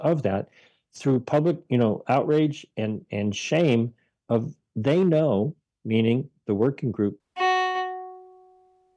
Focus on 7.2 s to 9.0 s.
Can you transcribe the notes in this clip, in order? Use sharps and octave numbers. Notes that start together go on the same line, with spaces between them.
F#4